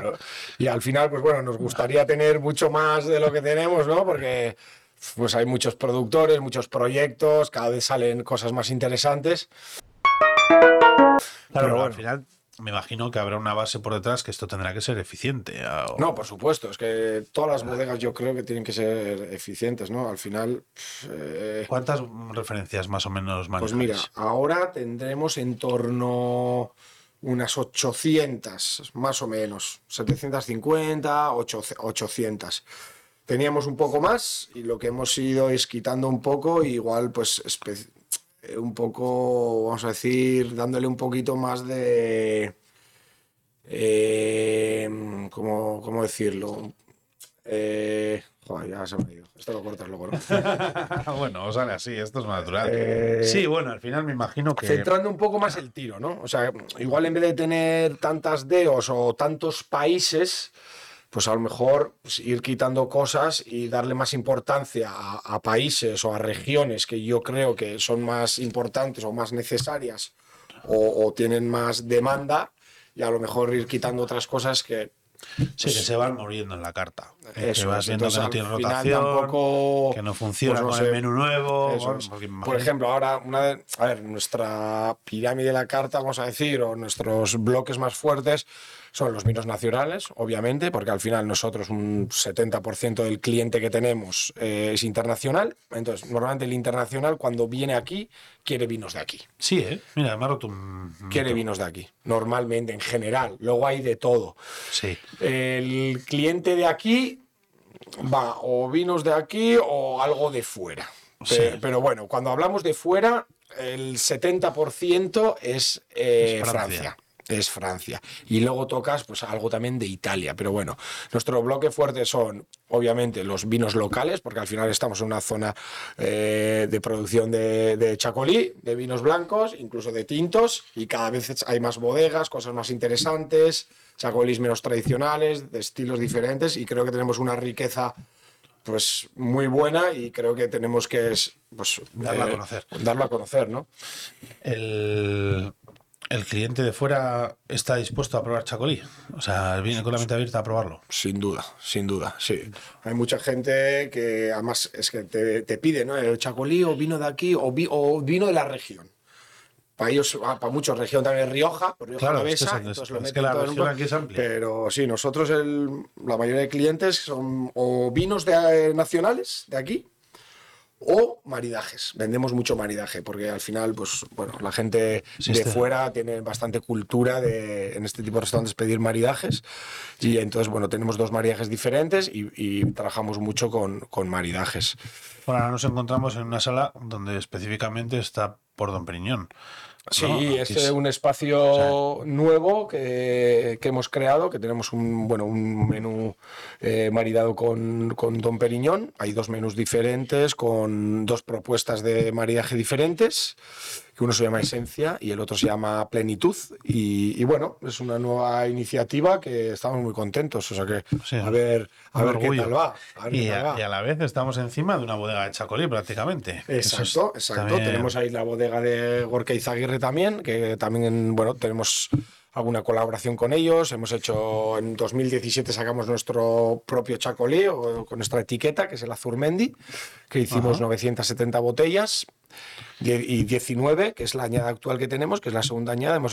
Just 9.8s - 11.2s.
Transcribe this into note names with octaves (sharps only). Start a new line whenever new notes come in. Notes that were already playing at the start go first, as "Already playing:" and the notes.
C#6
D#5
D6
E4
B4
A#4
C#4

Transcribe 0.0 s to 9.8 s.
Claro. Y al final, pues bueno, nos gustaría tener mucho más de lo que tenemos, ¿no? Porque pues hay muchos productores, muchos proyectos, cada vez salen cosas más interesantes.